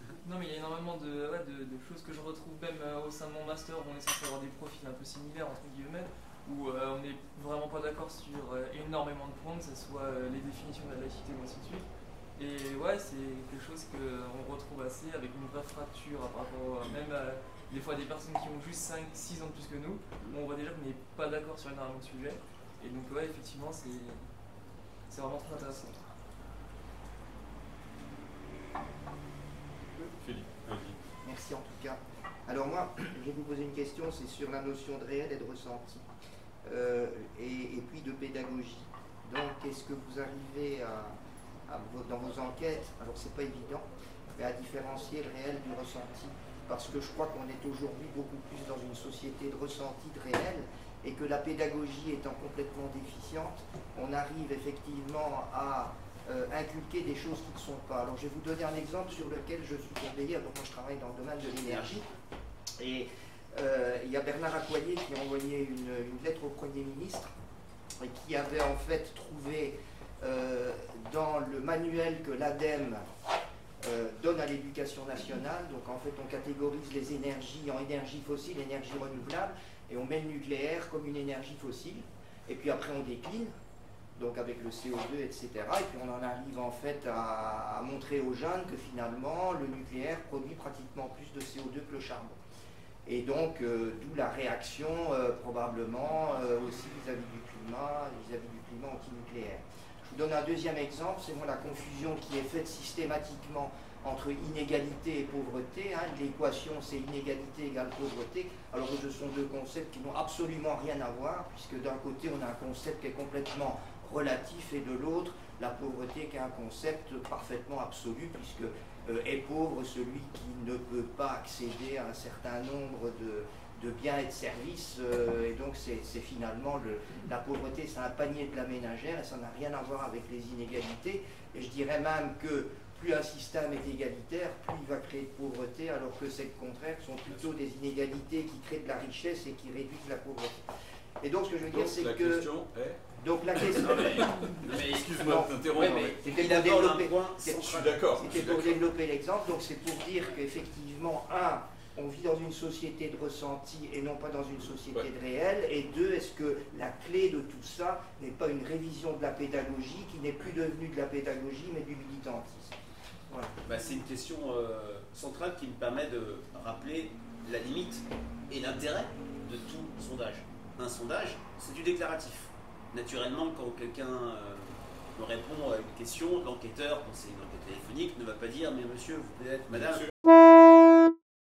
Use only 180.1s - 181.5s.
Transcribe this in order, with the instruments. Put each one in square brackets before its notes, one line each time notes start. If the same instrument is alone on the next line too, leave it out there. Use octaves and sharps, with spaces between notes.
[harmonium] E4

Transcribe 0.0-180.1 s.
Non, mais il y a énormément de, choses que je retrouve même euh, au sein de mon master où on est censé avoir des profils un peu similaires, entre guillemets, où euh, on n'est vraiment pas d'accord sur énormément de points, que ce soit les définitions de la laïcité ou ainsi de suite. Et ouais, c'est quelque chose qu'on retrouve assez avec une vraie fracture par rapport même à des fois des personnes qui ont juste 5-6 ans de plus que nous, où on voit déjà qu'on n'est pas d'accord sur énormément de sujets. Et donc ouais, effectivement, c'est vraiment très intéressant. Merci en tout cas. Alors moi, je vais vous poser une question, c'est sur la notion de réel et de ressenti, euh, et, puis de pédagogie. Donc, est-ce que vous arrivez à, dans vos enquêtes, alors c'est pas évident, mais à différencier le réel du ressenti? Parce que je crois qu'on est aujourd'hui beaucoup plus dans une société de ressenti, de réel, et que la pédagogie étant complètement déficiente, on arrive effectivement à euh, inculquer des choses qui ne sont pas. Alors je vais vous donner un exemple sur lequel je suis tombé donc moi je travaille dans le domaine de l'énergie, et euh, il y a Bernard Accoyer qui a envoyé une, lettre au Premier ministre, et qui avait en fait trouvé euh, dans le manuel que l'ADEME donne à l'éducation nationale, donc en fait on catégorise les énergies en énergie fossile, énergie renouvelable, et on met le nucléaire comme une énergie fossile, et puis après on décline, donc avec le CO2, etc. Et puis on en arrive en fait à, montrer aux jeunes que finalement le nucléaire produit pratiquement plus de CO2 que le charbon. Et donc euh, d'où la réaction euh, probablement euh, aussi vis-à-vis du climat, vis-à-vis du climat antinucléaire. Je vous donne un deuxième exemple, c'est moi la confusion qui est faite systématiquement entre inégalité et pauvreté. Hein. L'équation, c'est inégalité égale pauvreté, alors que ce sont deux concepts qui n'ont absolument rien à voir, puisque d'un côté, on a un concept qui est complètement relatif et de l'autre, la pauvreté qui est un concept parfaitement absolu, puisque euh, est pauvre celui qui ne peut pas accéder à un certain nombre de, biens et de services. Euh, et donc, c'est finalement le, la pauvreté, c'est un panier de la ménagère et ça n'a rien à voir avec les inégalités. Et je dirais même que plus un système est égalitaire, plus il va créer de pauvreté, alors que c'est le contraire, ce sont plutôt des inégalités qui créent de la richesse et qui réduisent la pauvreté. Et donc ce que je veux dire, c'est que... Question est... Donc la question... mais, excuse-moi de t'interrompre. C'était pour développer, d'accord. C'était pour développer l'exemple, donc c'est pour dire qu'effectivement, un, on vit dans une société de ressenti et non pas dans une société de réel Et deux, est-ce que la clé de tout ça n'est pas une révision de la pédagogie qui n'est plus devenue de la pédagogie mais du militantisme? Bah, c'est une question euh, centrale qui me permet de rappeler la limite et l'intérêt de tout sondage. Un sondage, c'est du déclaratif. Naturellement, quand quelqu'un euh, me répond à une question, l'enquêteur, quand c'est une enquête téléphonique, ne va pas dire Mais monsieur, peut-être, madame,